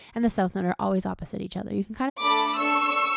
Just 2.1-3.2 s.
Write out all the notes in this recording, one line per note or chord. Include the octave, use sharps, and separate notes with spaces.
A3 D4 A4 B5 D6
D4 A4 C#6 E6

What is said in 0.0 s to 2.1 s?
and the south node are always opposite each other. You can kind